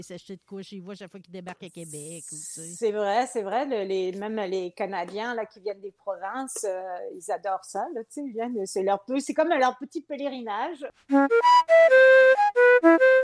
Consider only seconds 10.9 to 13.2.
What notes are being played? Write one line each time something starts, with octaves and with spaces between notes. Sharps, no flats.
C#4
A#4
B5
E5
C5
G#5
B4
E4
C5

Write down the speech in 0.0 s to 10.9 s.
s'acheter de quoi chez vous à chaque fois qu'ils débarquent à Québec. C'est vrai, c'est vrai. le- les, même les Canadiens là, qui viennent des provinces, euh, ils adorent ça. Là, ils viennent, c'est, leur c'est comme leur petit pèlerinage.